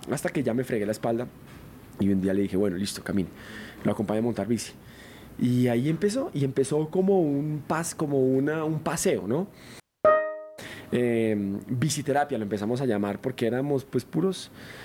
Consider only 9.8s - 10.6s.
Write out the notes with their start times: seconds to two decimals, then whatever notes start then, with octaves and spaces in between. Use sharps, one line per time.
10.05 D#5